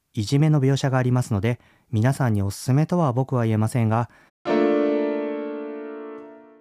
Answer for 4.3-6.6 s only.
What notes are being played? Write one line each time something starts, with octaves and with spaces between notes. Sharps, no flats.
A3 A#3 D4 F4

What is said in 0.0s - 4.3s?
いじめの描写がありますので、皆さんにおすすめとは僕は言えませんが、